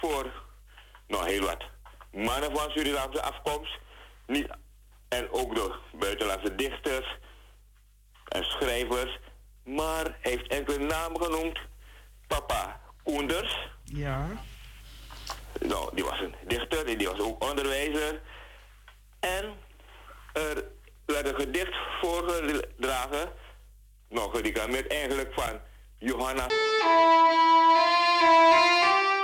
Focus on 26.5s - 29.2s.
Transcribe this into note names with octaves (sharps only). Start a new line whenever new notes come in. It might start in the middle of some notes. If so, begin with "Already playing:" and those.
Already playing: A4
E4
E4
F4
E4
F4
G4